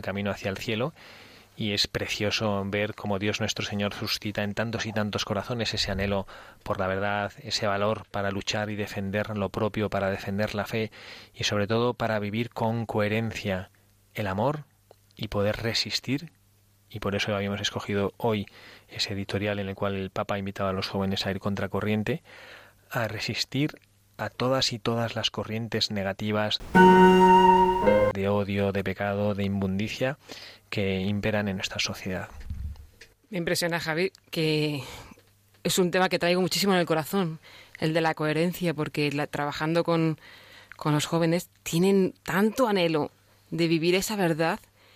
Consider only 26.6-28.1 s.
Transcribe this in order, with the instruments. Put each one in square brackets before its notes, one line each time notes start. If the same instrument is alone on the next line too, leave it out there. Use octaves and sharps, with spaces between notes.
[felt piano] F#3 F#6 [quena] A#5
[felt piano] G#2 C5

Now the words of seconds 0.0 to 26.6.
camino hacia el cielo. Y es precioso ver cómo Dios nuestro Señor suscita en tantos y tantos corazones ese anhelo por la verdad, ese valor para luchar y defender lo propio, para defender la fe y sobre todo para vivir con coherencia el amor y poder resistir y por eso habíamos escogido hoy ese editorial en el cual el Papa invitaba a los jóvenes a ir contracorriente, a resistir a todas y todas las corrientes negativas